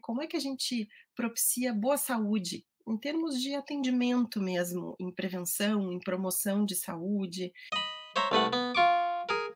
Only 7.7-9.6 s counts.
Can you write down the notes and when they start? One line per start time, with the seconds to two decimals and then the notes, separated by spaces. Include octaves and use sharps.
7.72 D#5 B5
8.16 C5 C#5 E5 A#5
8.32 C2 A3 B4 F#5
8.53 B3
8.75 F4 C#6 D6
9.29 G#4 A#4